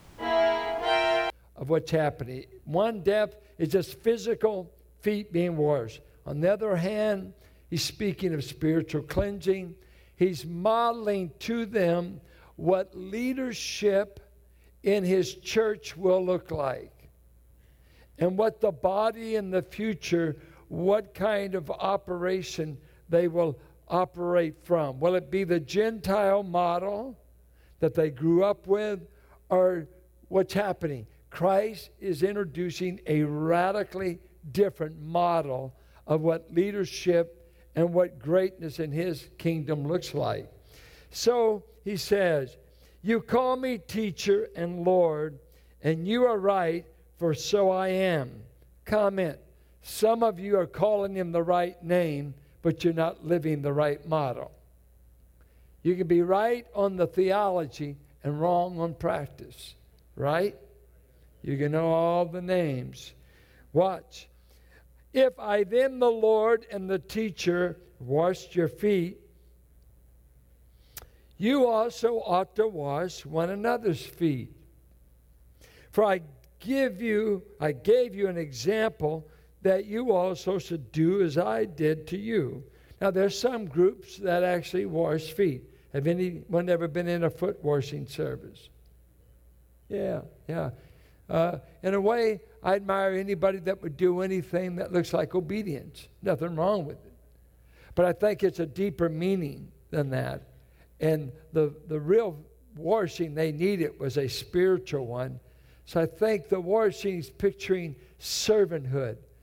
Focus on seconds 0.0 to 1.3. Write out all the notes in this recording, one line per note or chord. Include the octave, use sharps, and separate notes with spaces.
A#3 E4 G#4
F4 A#4 E5 G5